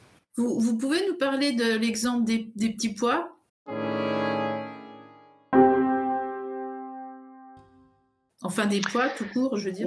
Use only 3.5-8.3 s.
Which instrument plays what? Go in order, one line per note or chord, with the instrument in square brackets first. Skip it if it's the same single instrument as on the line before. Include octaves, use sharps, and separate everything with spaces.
[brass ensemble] A2 D#3 C#4 D4 E4 G#4
[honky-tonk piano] C4 G4